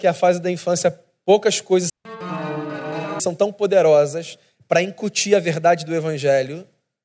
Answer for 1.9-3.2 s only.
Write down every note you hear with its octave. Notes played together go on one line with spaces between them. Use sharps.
A3
F3
D#3
D3
C3
D3
D#3
G3